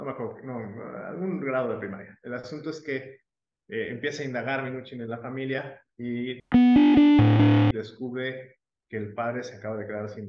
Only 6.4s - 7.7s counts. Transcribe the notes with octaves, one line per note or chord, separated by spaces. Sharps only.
B3
D4
D4
A2
D4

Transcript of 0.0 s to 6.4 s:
me acuerdo, no, algún grado de primaria. El asunto es que eh, empieza a indagar Minuchin en la familia y